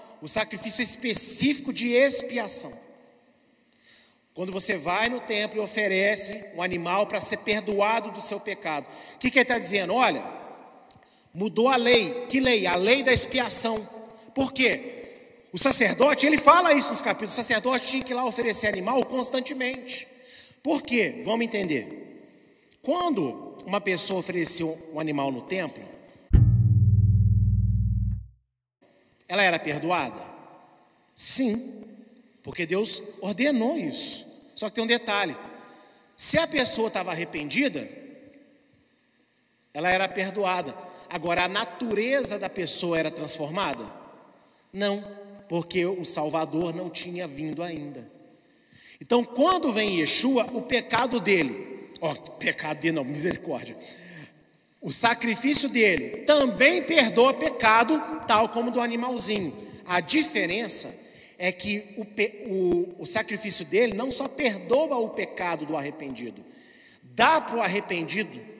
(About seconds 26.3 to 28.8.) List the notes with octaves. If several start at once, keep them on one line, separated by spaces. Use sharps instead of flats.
A#1 G2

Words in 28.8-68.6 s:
ela era perdoada? Sim, porque Deus ordenou isso. Só que tem um detalhe: se a pessoa estava arrependida, ela era perdoada. Agora, a natureza da pessoa era transformada? Não, porque o Salvador não tinha vindo ainda. Então, quando vem Yeshua, o pecado dele, ó, pecado dele não, misericórdia. O sacrifício dele também perdoa pecado, tal como do animalzinho. A diferença é que o, o, o sacrifício dele não só perdoa o pecado do arrependido, dá para o arrependido